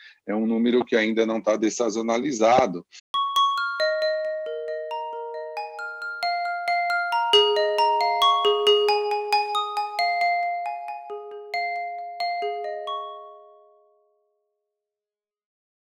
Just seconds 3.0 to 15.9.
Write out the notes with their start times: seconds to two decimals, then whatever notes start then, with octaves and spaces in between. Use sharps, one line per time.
3.14 C#6
3.36 C#6
3.58 F6
3.80 D#5
4.02 D#5
4.25 D#5
4.46 A#4
4.68 D#5
4.91 A#5
5.13 A#4
5.34 D#5
5.57 G#5
5.79 F6
6.02 F6
6.23 F5
6.45 F6
6.68 F5
6.90 F6
7.12 A#5
7.33 G#4
7.56 D#5
7.78 A#5
8.01 F5
8.22 C#6
8.45 G#4
8.67 G#4
8.89 G#5
9.11 G#5
9.33 G#5
9.55 D#6
9.77 G#5
9.99 F5
10.21 F5
10.43 F5
10.66 G#5
10.88 G#5
11.10 G#4
11.31 G#4
11.54 F5
11.76 F5
11.99 F5
12.20 F5
12.42 G#4
12.64 D#5
12.87 C#6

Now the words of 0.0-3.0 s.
É um número que ainda não está dessazonalizado.